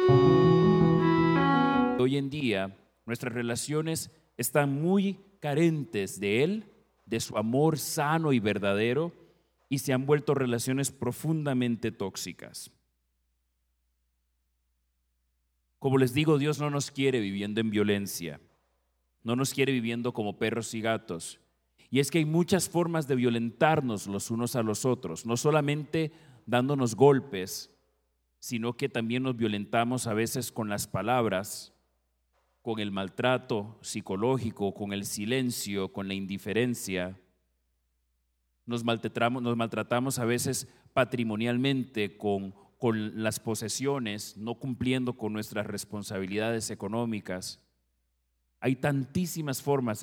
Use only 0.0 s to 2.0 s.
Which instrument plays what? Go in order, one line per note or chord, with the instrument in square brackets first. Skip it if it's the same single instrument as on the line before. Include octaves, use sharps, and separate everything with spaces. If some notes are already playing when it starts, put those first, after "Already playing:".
Already playing: [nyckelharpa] F#4
[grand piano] C#3
E3
E3
G#3
E3
[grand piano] E3 [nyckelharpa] E4
[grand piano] E3
[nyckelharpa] C#4 [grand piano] F#4
[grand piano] B3
B3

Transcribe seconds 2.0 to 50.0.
hoy en día nuestras relaciones están muy carentes de Él de su amor sano y verdadero y se han vuelto relaciones profundamente tóxicas. Como les digo, Dios no nos quiere viviendo en violencia, no nos quiere viviendo como perros y gatos. Y es que hay muchas formas de violentarnos los unos a los otros, no solamente dándonos golpes, sino que también nos violentamos a veces con las palabras, con el maltrato psicológico, con el silencio, con la indiferencia. Nos maltratamos, nos maltratamos a veces patrimonialmente con, con las posesiones, no cumpliendo con nuestras responsabilidades económicas. Hay tantísimas formas